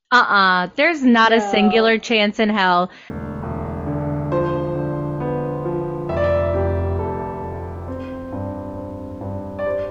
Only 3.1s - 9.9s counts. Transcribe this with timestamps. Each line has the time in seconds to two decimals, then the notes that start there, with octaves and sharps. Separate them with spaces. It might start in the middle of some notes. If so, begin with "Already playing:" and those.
Already playing: E1 D2
3.43 E1
3.87 D3
4.32 F3 C5
4.76 D3
5.20 B3
5.65 F3
6.09 F1 E5
6.17 D5
6.24 E5
6.54 F2 G4
6.98 F1 A4
7.43 F1
7.88 C4
8.32 G2
8.77 C4
9.21 G2
9.59 D5
9.66 G3 C5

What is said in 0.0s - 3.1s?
Uh-uh. There's not no. a singular chance in hell.